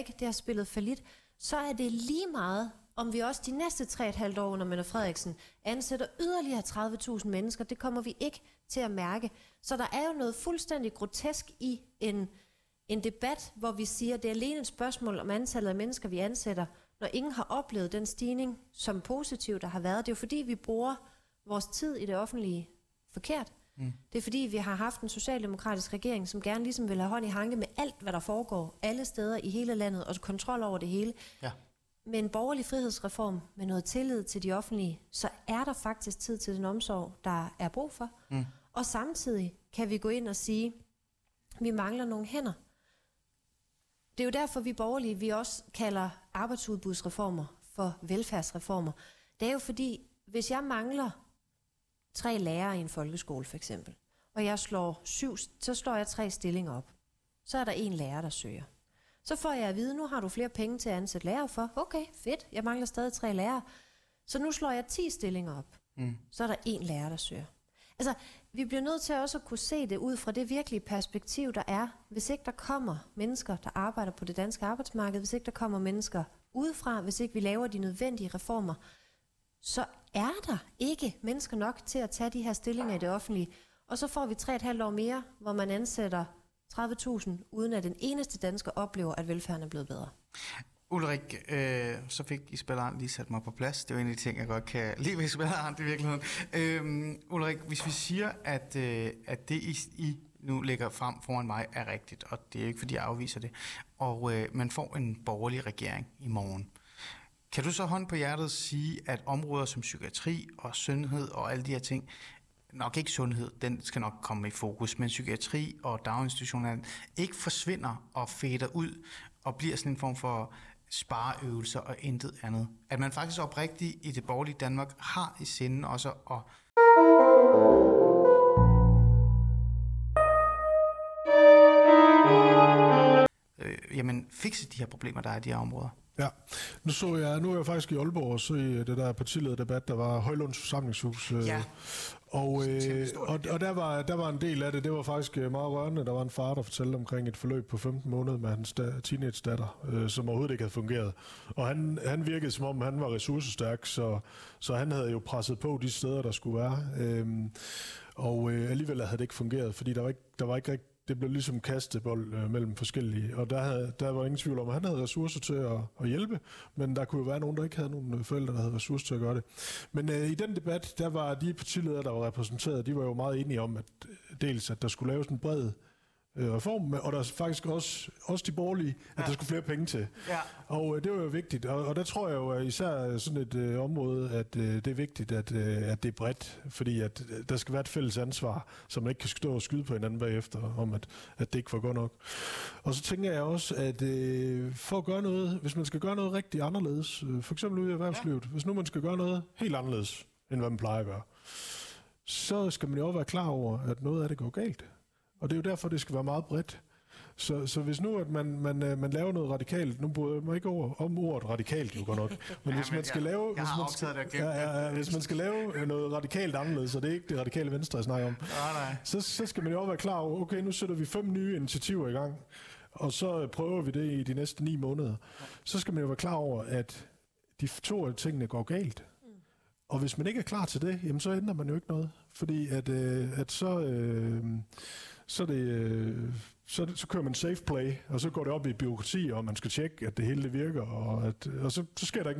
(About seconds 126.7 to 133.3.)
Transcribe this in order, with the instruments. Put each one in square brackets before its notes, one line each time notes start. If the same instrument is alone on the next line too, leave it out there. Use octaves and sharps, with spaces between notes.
[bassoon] A#4
E4
C4
B3
A2
C2
F3
B4
[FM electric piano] A#1
D#5
[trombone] D#4 [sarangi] D5
[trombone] D#4 [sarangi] E4
[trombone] D3 [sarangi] G#4
[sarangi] C4